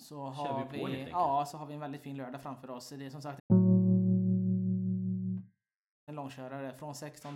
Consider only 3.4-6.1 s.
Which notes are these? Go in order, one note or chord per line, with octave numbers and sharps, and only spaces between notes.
A2 F#3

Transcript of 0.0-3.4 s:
så har vi på, vi, ja, så har vi en väldigt fin lördag framför oss. Det är som sagt